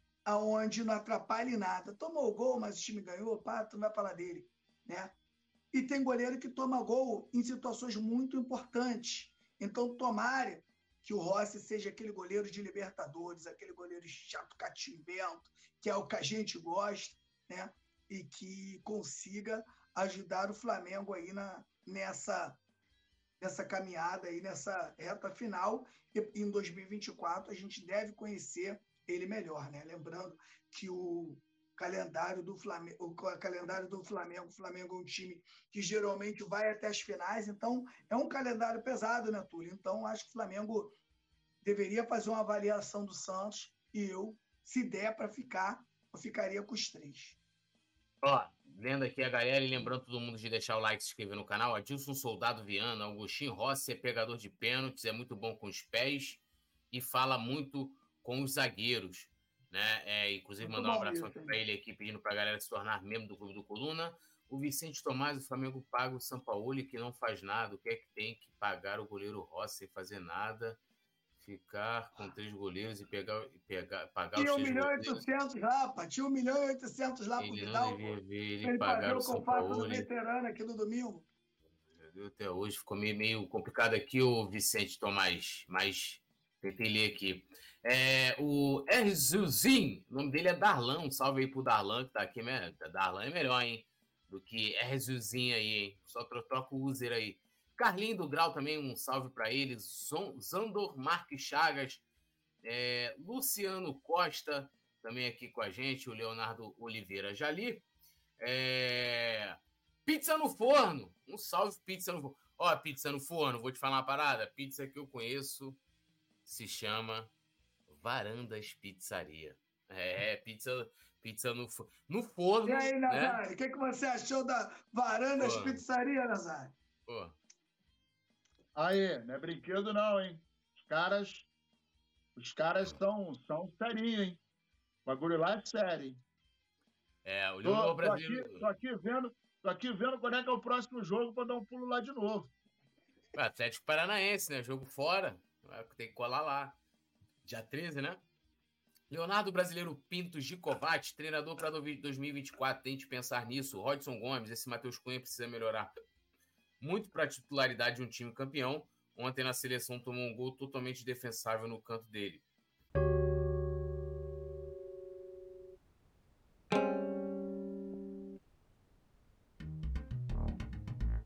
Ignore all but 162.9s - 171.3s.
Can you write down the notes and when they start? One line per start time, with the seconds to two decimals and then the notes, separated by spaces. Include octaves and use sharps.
162.95 D2 F#4 G4 C#5
166.72 G3 G#3 C4 C#4
169.60 D#2
169.83 B1
169.95 C4
170.11 B2
170.29 D1
170.48 F#3
170.60 B1
170.73 G#2
170.88 B2
171.00 A1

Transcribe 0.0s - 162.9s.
aonde não atrapalhe nada. Tomou o gol, mas o time ganhou, pá, tu não vai falar dele, né? E tem goleiro que toma gol em situações muito importantes. Então, tomara que o Rossi seja aquele goleiro de Libertadores, aquele goleiro chato catimbento, que é o que a gente gosta, né? E que consiga ajudar o Flamengo aí na, nessa, nessa caminhada aí, nessa reta final. E em 2024 a gente deve conhecer ele melhor, né? Lembrando que o calendário do Flamengo, o calendário do Flamengo, o Flamengo é um time que geralmente vai até as finais, então é um calendário pesado, né, Túlio? Então acho que o Flamengo deveria fazer uma avaliação do Santos e eu, se der para ficar, eu ficaria com os três. Ó, lendo aqui a galera e lembrando todo mundo de deixar o like e se inscrever no canal. Adilson Soldado Viana, Augustinho Rossi é pegador de pênaltis, é muito bom com os pés e fala muito com os zagueiros. Né? É, inclusive, Muito mandar um abraço para ele aqui, pedindo para a galera se tornar membro do Clube do Coluna. O Vicente Tomás, o Flamengo paga o São Paulo que não faz nada. O que é que tem que pagar o goleiro Rossi sem fazer nada? Ficar com três goleiros e pegar, e pegar pagar Tinha os 1 milhão e 800 lá, pá. Tinha 1 milhão e 800 lá pro Vidal. Ele ele, ele pagar o São Paulo. do veterano aqui no domingo. Até hoje ficou meio, meio complicado aqui o Vicente Tomás, mas Tentei ler aqui. É, o Erzuzin, o nome dele é Darlan. Um salve aí pro Darlan, que tá aqui. Né? Darlan é melhor, hein? Do que Erzuzin aí, hein? Só troca o user aí. Carlinho do Grau também, um salve para ele. Zandor Marques Chagas. É, Luciano Costa, também aqui com a gente. O Leonardo Oliveira Jali. É, pizza no forno. Um salve, pizza no forno. Ó, pizza no forno, vou te falar uma parada. Pizza que eu conheço se chama Varandas Pizzaria. É, pizza, pizza no, no forno. E aí, Nazário, né? o que, que você achou da Varandas Pô. Pizzaria, Nazário? Pô. Aí, não é brinquedo não, hein? Os caras, os caras são, são serinhos, hein? O bagulho lá é sério. É, o jogo tô, brasileiro. Tô aqui, tô aqui, vendo, tô aqui vendo quando é que é o próximo jogo para dar um pulo lá de novo. Atlético Paranaense, né? Jogo fora. Tem que colar lá. Dia 13, né? Leonardo Brasileiro Pinto Gicovati, treinador para 2024. Tente pensar nisso. Rodson Gomes, esse Matheus Cunha precisa melhorar muito para a titularidade de um time campeão. Ontem na seleção tomou um gol totalmente defensável no canto dele.